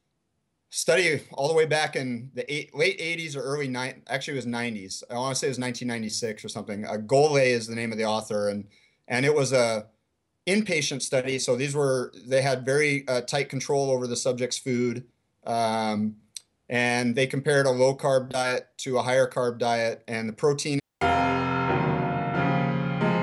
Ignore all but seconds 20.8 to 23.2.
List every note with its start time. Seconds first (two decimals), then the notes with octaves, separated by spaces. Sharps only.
21.01 F1 F2 C3 F5
21.68 F#1 F2 D#3 F#3
22.34 D#2 C#3 F3 F5
23.01 C3 F3 G#3